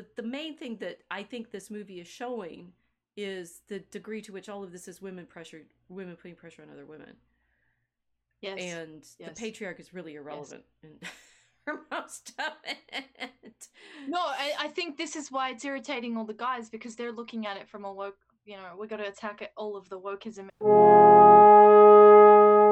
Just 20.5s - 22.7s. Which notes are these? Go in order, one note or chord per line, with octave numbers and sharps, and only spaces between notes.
C3 F3 G#3 G#4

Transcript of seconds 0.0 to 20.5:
the the main thing that I think this movie is showing is the degree to which all of this is women pressure women putting pressure on other women yes and yes. the patriarch is really irrelevant in for most of it. no I, I think this is why it's irritating all the guys because they're looking at it from a woke. You know, we got to attack it, all of the wokeism